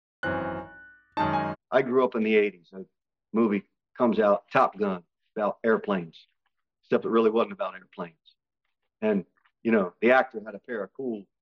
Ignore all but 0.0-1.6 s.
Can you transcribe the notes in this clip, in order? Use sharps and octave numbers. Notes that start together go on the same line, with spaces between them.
G#1 F#2 E3 C4 F#6
F#2 D#3 G#3 D#4 A5
G#5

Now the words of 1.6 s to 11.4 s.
I grew up in the 80s. A movie comes out, Top Gun, about airplanes, except it really wasn't about airplanes. And you know, the actor had a pair of cool